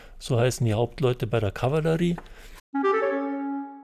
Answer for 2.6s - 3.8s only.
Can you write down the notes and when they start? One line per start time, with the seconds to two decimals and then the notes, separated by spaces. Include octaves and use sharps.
2.74 C#4
2.84 G4
2.93 A4
3.02 C#5
3.12 C#4